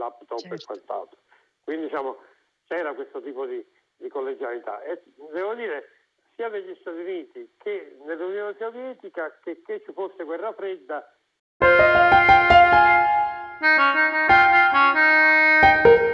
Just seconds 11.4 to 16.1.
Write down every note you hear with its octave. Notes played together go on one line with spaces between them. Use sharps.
F4 C5
D#5
F5
G5
G5
F5
G#5
D#4
C#4
D#4
D#4
F4 G5
F4
C#4
D#4
G5
A#4